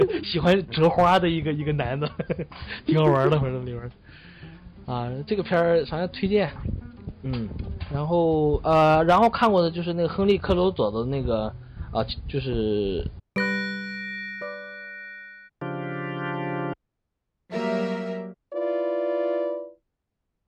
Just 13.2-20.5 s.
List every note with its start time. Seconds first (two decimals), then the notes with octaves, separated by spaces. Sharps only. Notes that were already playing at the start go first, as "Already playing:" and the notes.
13.36 G3 B4 F#6 A#6 D7
14.41 B4 D5
15.61 C#3 F3 D4 F4 G4
17.51 F#3 G3 A#3 A#4 E5
18.54 E4 F4 B4 D5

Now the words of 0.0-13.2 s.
喜欢折花的一个一个男的，挺好玩的，反正里边儿啊，这个片儿反正推荐，嗯，然后呃，然后看过的就是那个亨利克鲁佐的那个啊，就是